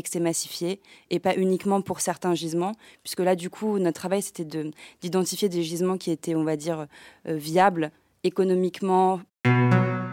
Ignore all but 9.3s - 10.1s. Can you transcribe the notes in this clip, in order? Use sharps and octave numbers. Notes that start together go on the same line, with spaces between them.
B2
F#3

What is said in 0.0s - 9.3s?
que c'est massifié et pas uniquement pour certains gisements, puisque là, du coup, notre travail, c'était d'identifier des gisements qui étaient, on va dire, euh, viables économiquement,